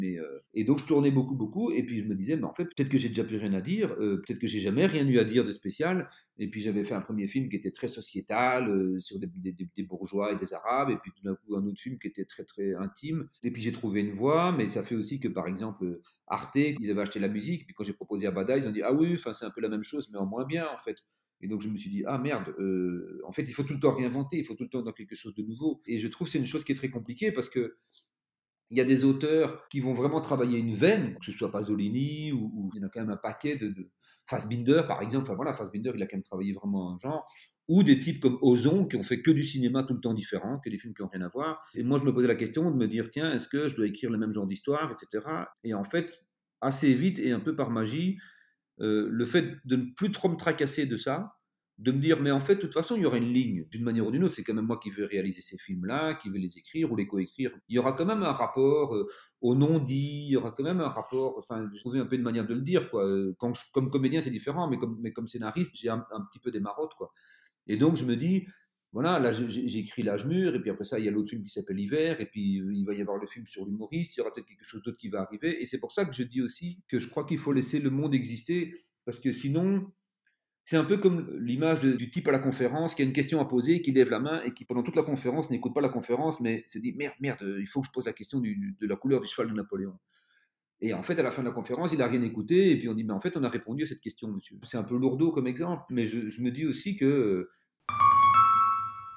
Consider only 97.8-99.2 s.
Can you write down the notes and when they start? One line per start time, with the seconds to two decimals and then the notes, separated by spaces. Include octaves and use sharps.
97.89 D6
98.00 C#6
98.12 C#6
98.23 C#6
98.34 E6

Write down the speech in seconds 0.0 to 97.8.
euh, Et donc je tournais beaucoup, beaucoup, et puis je me disais, mais en fait, peut-être que j'ai déjà plus rien à dire, euh, peut-être que j'ai jamais rien eu à dire de spécial, et puis j'avais fait un premier film qui était très sociétal, sur des, des, bourgeois et des arabes, et puis tout d'un coup un autre film qui était très très intime, et puis j'ai trouvé une voie, mais ça fait aussi que par exemple, Arte, ils avaient acheté la musique, puis quand j'ai proposé à Bada, ils ont dit ah oui, c'est un peu la même chose, mais en moins bien en Et donc je me suis dit ah merde, euh, en fait il faut tout le temps réinventer, il faut tout le temps dans quelque chose de nouveau. Et je trouve que c'est une chose qui est très compliquée parce que il y a des auteurs qui vont vraiment travailler une veine, que ce soit Pasolini ou, il y en a quand même un paquet de, de Fassbinder par exemple. Enfin voilà, Fassbinder il a quand même travaillé vraiment un genre. Ou des types comme Ozon qui ont fait que du cinéma tout le temps différent, que des films qui n'ont rien à voir. Et moi je me posais la question de me dire tiens est-ce que je dois écrire le même genre d'histoire, etc. Et en fait assez vite et un peu par magie, euh, le fait de ne plus trop me tracasser de ça, de me dire, mais en fait, de toute façon, il y aura une ligne, d'une manière ou d'une autre. C'est quand même moi qui veux réaliser ces films-là, qui veux les écrire ou les coécrire. Il y aura quand même un rapport euh, au non-dit, il y aura quand même un rapport, enfin, trouvais un peu une manière de le dire, quoi. Quand comme comédien, c'est différent, mais comme, mais comme scénariste, j'ai un, un, petit peu des marottes, quoi. Et donc, je me dis, voilà, là j'ai écrit L'âge mûr, et puis après ça, il y a l'autre film qui s'appelle L'hiver, et puis euh, il va y avoir le film sur l'humoriste, il y aura peut-être quelque chose d'autre qui va arriver. Et c'est pour ça que je dis aussi que je crois qu'il faut laisser le monde exister, parce que sinon, c'est un peu comme l'image du type à la conférence qui a une question à poser, qui lève la main et qui pendant toute la conférence n'écoute pas la conférence, mais se dit merde, merde, il faut que je pose la question de la couleur du cheval de Napoléon. Et en fait, à la fin de la conférence, il n'a rien écouté, et puis on dit mais en fait, on a répondu à cette question, monsieur. C'est un peu lourdeau comme exemple, mais je me dis aussi que